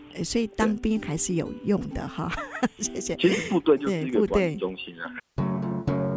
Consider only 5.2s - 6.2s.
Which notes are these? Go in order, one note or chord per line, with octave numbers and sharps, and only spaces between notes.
F#2 C#3 F#3 A3
F2
F#2 C#3 F#3 A3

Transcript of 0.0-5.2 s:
所以当兵还是有用的哈，谢谢。其实部队就是一个管理中心啊。